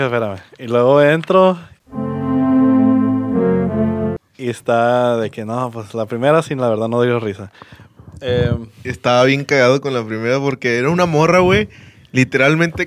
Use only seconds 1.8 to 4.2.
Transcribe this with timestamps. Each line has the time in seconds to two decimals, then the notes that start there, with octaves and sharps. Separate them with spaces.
1.90 F#2 C#3 A3 C4
2.62 A2
3.33 F#2 C#3 F#3 A#3
3.68 F3 A3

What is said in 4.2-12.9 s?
y está de que no, pues la primera sí, la verdad no dio risa. Eh, Estaba bien cagado con la primera porque era una morra, güey. Literalmente